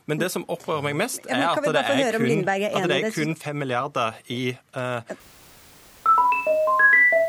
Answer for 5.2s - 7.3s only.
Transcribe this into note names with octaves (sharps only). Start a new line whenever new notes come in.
E6
B5
E7
D#5
C6
G#6
B6
E5